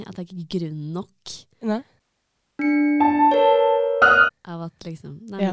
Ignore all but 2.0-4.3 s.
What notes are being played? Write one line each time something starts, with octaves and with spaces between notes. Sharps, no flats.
D4 C#7
A5
A#4 B4 C#5
D#6 F6 F#6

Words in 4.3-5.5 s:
av at liksom Nei, Ja.